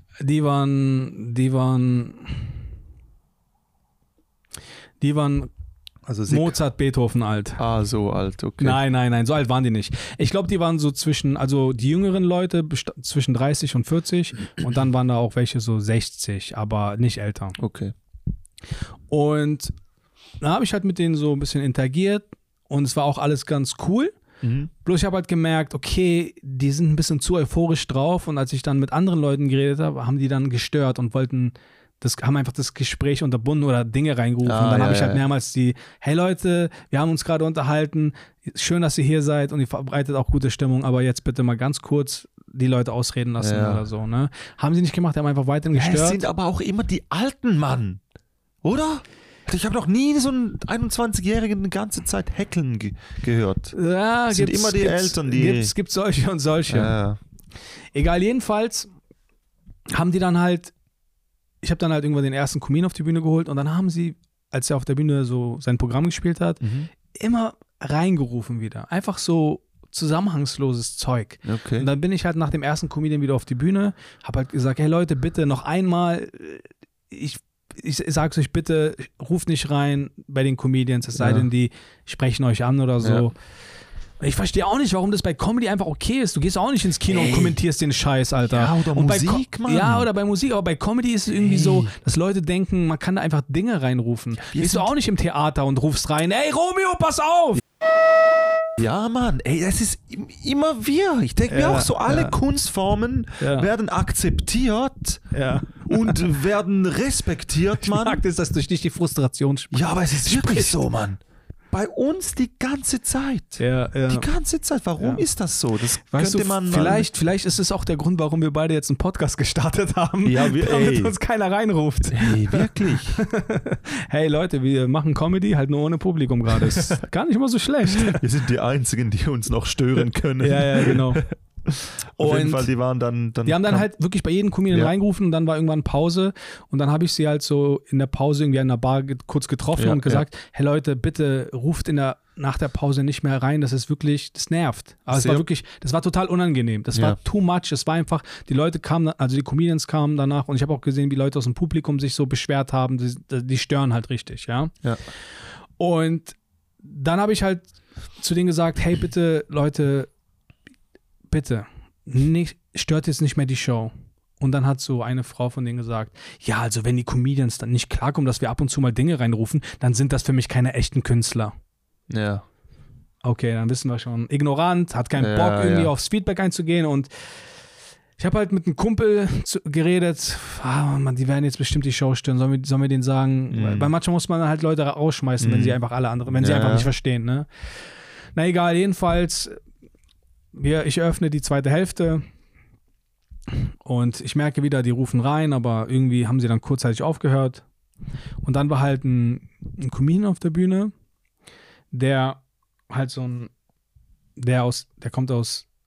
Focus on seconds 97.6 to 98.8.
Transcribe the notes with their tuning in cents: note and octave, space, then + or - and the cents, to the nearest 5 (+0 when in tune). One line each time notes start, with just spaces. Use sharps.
E5 -35